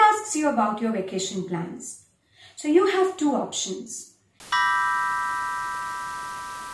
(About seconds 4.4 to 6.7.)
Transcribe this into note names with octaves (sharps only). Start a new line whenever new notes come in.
B5 D6 E6 G6 A#6 B6